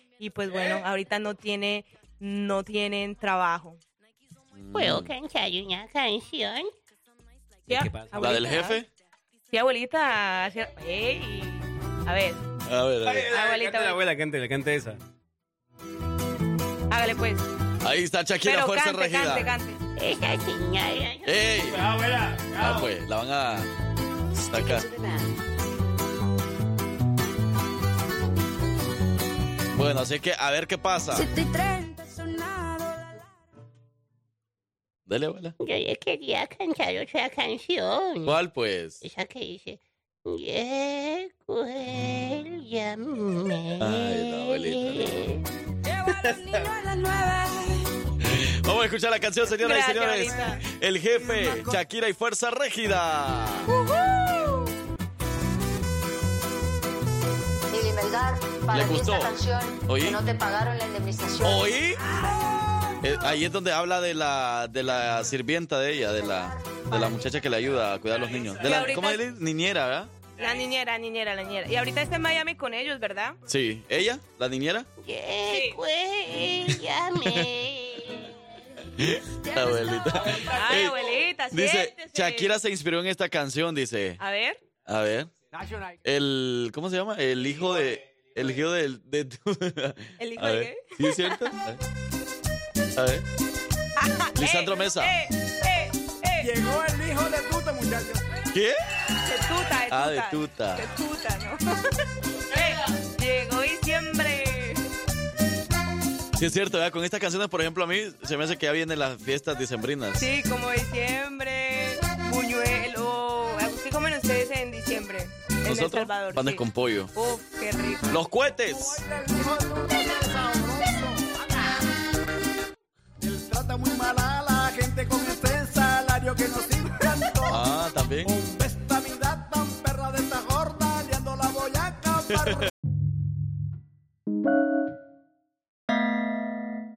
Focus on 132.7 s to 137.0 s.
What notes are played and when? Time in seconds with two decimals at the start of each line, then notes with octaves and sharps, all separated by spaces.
132.84 D#2 G#2 D3
134.27 G#3 D#4
134.44 C#4 D#4 C#5 E5 F5 F#6
135.89 A3 B3 D#5 F5 A6 B6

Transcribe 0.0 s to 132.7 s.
Y pues bueno, ahorita no tiene, no tienen trabajo. ¿Puedo cantar una canción? ¿Ya? ¿La del abuelita? jefe? Sí, abuelita. hacia- Ey, A ver, A ver, a ver. abuelita, Cante la abuela, cante, cante esa. hágale pues. Ahí está Shakira, Pero fuerza cante, regida. cante, cante. Esa señora. ¡Ey! abuela! Ah, pues, la van a sacar. Bueno, así que a ver qué pasa. Dale, abuela. Yo le quería cantar otra canción. ¿Cuál, pues? Esa que dice. Ay, la abuelita. Vamos a escuchar la canción, señoras y señores. El jefe, Shakira y Fuerza Régida. Lili Melgar, para ¿Le ti gustó? esta canción ¿Oí? que no te pagaron la indemnización. ¿Oí? Eh, ahí es donde habla de la, de la sirvienta de ella, de la, de la muchacha que le ayuda a cuidar a los niños. De la, ¿Cómo es? Niñera, ¿verdad? La niñera, niñera, la niñera. Y ahorita está en Miami con ellos, ¿verdad? Sí. ¿Ella? ¿La niñera? El llamé. Abuelita. Ay, abuelita, Dice, siéntese. Shakira se inspiró en esta canción, dice. A ver. A ver. El, ¿cómo se llama? El hijo de, el hijo del, de, tu- ¿El hijo de qué? ¿Sí es cierto? A ver. A ver. Lisandro Mesa. Eh, eh, eh. Llegó el hijo de tuta, muchachos. ¿Qué? De tuta, de tuta. Ah, de tuta. De tuta, ¿no? Eh, llegó diciembre. Sí es cierto, ¿verdad? Con estas canciones, por ejemplo, a mí se me hace que ya vienen las fiestas dicembrinas. Sí, como diciembre, buñuelo. ¿Qué comen ustedes en diciembre? En El Nosotros, Salvador. panes sí. con pollo. Uf, qué rico. Los cohetes. Él trata muy mal a la gente con este salario que nos encantó. Ah, también. Esta vida tan perra de esta gorda, liando la voy